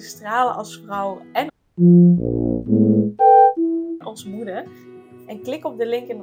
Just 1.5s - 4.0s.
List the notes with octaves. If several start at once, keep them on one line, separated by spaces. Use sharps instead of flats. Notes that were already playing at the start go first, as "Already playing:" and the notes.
F3
A#1
A2 G#3 B3
A4 B4 G5
E4